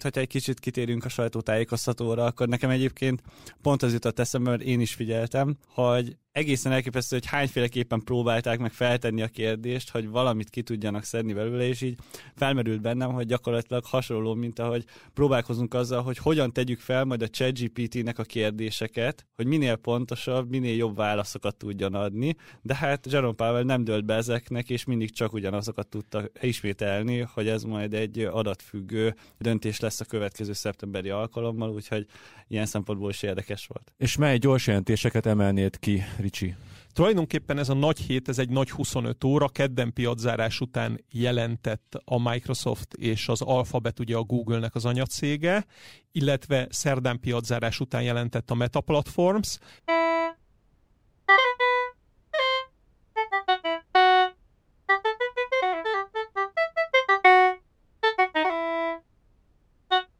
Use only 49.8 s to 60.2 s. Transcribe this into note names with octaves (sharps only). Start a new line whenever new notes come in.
E4
G4
C5
B4
B4
D#5
C5
A4
G4
F#4
E4
F#4
G4
A4
B4
B4
C5
F#4
E4
A4
G4
A4
G4
E5
E5
C5
G4
F#4
A4
F#4
D#4
F#4
E4
F#4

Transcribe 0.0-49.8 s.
hogyha egy kicsit kitérünk a sajtótájékoztatóra, akkor nekem egyébként pont az jutott eszembe, mert én is figyeltem, hogy egészen elképesztő, hogy hányféleképpen próbálták meg feltenni a kérdést, hogy valamit ki tudjanak szedni belőle, és így felmerült bennem, hogy gyakorlatilag hasonló, mint ahogy próbálkozunk azzal, hogy hogyan tegyük fel majd a ChatGPT-nek a kérdéseket, hogy minél pontosabb, minél jobb válaszokat tudjon adni, de hát Jerome Powell nem dölt be ezeknek, és mindig csak ugyanazokat tudta ismételni, hogy ez majd egy adatfüggő döntés lesz a következő szeptemberi alkalommal, úgyhogy ilyen szempontból is érdekes volt. És mely gyors jelentéseket emelnéd ki, Ricsi? Tulajdonképpen ez a nagy hét, ez egy nagy 25 óra, kedden piaczárás után jelentett a Microsoft és az Alphabet, ugye a Google-nek az anyacége, illetve szerdán piaczárás után jelentett a Meta Platforms,